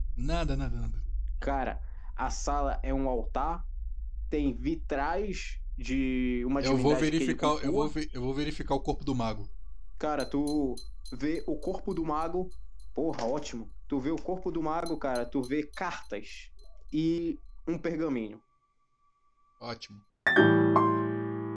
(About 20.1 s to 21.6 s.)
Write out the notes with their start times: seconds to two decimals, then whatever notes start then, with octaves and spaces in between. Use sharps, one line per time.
20.27 A6
20.36 A2 E3 G3 G6
20.76 C6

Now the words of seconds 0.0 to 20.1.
Nada, nada, nada. Cara, a sala é um altar, tem vitrais de uma Eu vou verificar, eu vou, ve- eu vou verificar o corpo do mago. Cara, tu vê o corpo do mago. Porra, ótimo. Tu vê o corpo do mago, cara. Tu vê cartas e um pergaminho. Ótimo.